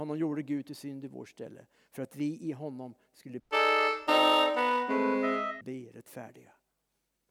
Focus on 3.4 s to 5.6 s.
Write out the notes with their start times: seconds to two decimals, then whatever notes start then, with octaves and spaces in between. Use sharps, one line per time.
3.53 D#4 G#4 A4 D5
4.08 C4 D#4 A4 D5
4.56 B3 B4 F#5 A#5
4.89 G#3 A3 C4 B4
5.22 D#5 E5